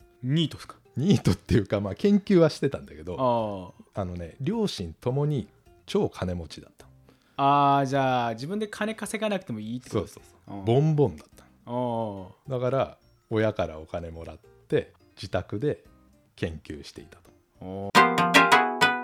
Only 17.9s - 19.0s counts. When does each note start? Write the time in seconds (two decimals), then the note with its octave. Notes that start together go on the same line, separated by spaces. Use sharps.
17.95 F3 A#3 B3 G4 C5
18.18 F3
18.34 F4 G4 A#4 E5 G5 G#5
18.52 B3 E4 F#4 G#4
18.81 B3 B4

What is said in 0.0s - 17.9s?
ニートですか？ニートっていうかまあ研究はしてたんだけどああ。のね両親ともに超金持ちだったああーじゃあ自分で金稼がなくてもいいってこと？ですねうんボンボンだったあだから親からお金もらって自宅で研究していたと。